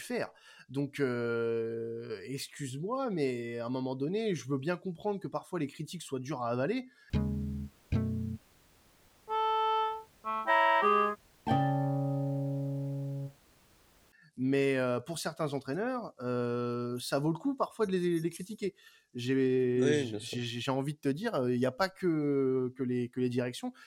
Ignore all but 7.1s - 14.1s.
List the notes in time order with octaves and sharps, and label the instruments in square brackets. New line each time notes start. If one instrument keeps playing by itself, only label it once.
[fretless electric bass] D#2 C#3 G#3
F#2 B2 A3
[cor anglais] A4
A3
[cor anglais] E4 [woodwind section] C#5 G5 A#5
[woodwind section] G#3 G#4 [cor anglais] G4
[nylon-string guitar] C#3 D5 G5 A5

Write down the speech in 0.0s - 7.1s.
faire. Donc, euh, excuse-moi, mais à un moment donné, je veux bien comprendre que parfois les critiques soient dures à avaler.